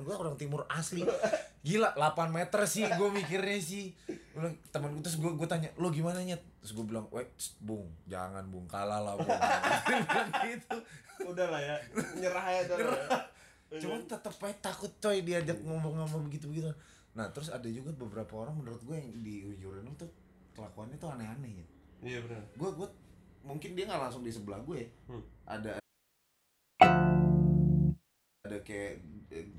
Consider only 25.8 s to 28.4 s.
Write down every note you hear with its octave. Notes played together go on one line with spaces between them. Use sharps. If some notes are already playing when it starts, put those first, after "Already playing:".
D2 F3 F#3 E5 F#5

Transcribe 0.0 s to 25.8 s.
gue orang timur asli. Gila, 8 meter sih gue mikirnya sih. Gue bilang, temen gue, terus gue, gue tanya, lo gimana nyet? Terus gue bilang, weh, tss, bung, jangan bung, kalah lah bung. Gitu. udah lah ya nyerah aja dah lah ya. Cuman tetep aja takut coy diajak ngomong-ngomong begitu-begitu. Nah terus ada juga beberapa orang menurut gue yang di urinal tuh kelakuannya tuh aneh-aneh ya. iya benar Gue gue mungkin dia nggak langsung di sebelah gue. Hmm. Ada